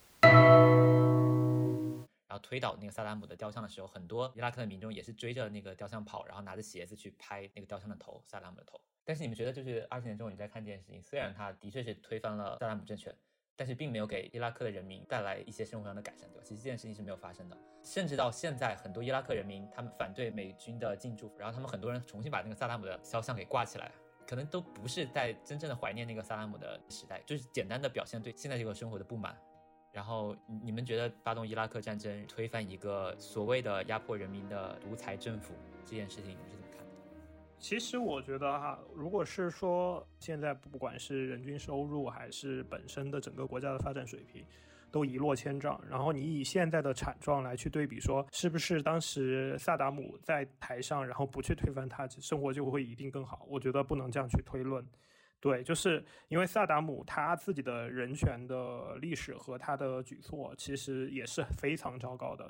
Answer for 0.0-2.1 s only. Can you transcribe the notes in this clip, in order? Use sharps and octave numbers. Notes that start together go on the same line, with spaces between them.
B2 D#4 E5 E6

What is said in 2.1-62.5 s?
然后推倒那个萨达姆的雕像的时候，很多伊拉克的民众也是追着那个雕像跑，然后拿着鞋子去拍那个雕像的头，萨达姆的头。但是你们觉得，就是二十年之后你在看这件事情，虽然他的确是推翻了萨达姆政权，但是并没有给伊拉克的人民带来一些生活上的改善，对吧？其实这件事情是没有发生的。甚至到现在，很多伊拉克人民他们反对美军的进驻，然后他们很多人重新把那个萨达姆的肖像给挂起来。可能都不是在真正的怀念那个萨达姆的时代，就是简单的表现对现在这个生活的不满。然后你们觉得发动伊拉克战争，推翻一个所谓的压迫人民的独裁政府这件事情，你们是怎么看的？其实我觉得哈，如果是说现在不管是人均收入还是本身的整个国家的发展水平。都一落千丈，然后你以现在的惨状来去对比，说是不是当时萨达姆在台上，然后不去推翻他，生活就会一定更好？我觉得不能这样去推论。对，就是因为萨达姆他自己的人权的历史和他的举措，其实也是非常糟糕的。